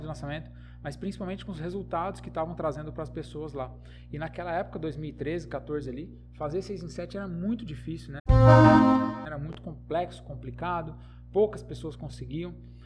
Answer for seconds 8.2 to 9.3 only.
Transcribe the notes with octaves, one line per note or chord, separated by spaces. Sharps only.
A#2 C4
D#4
A2 C4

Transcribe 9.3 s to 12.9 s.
era muito complexo, complicado, poucas pessoas conseguiam.